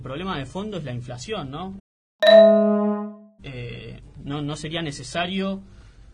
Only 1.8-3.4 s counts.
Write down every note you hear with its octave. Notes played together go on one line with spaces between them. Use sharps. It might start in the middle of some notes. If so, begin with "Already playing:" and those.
G#3 D#5 E5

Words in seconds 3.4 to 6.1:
Eh, no, no, sería necesario